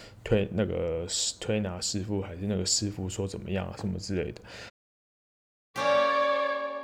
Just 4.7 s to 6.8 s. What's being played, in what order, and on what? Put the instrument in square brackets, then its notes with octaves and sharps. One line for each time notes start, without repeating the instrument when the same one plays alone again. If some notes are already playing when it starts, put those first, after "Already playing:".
[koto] A#3 C#4 G4 [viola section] C#5 D5